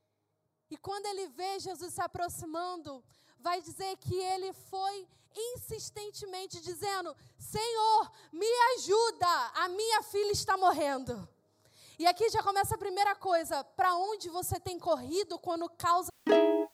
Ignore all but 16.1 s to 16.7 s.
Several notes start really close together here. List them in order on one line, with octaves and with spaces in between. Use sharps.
D#4 G#4 E5 E4